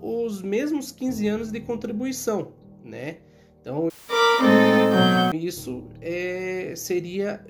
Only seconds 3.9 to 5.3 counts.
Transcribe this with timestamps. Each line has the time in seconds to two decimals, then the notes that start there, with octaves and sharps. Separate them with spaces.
4.11 A#4 B5 D6
4.41 A2 G#3 C4 D#4 A4
4.91 B2 F#3 G6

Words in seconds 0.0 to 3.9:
os mesmos 15 anos de contribuição, né? Então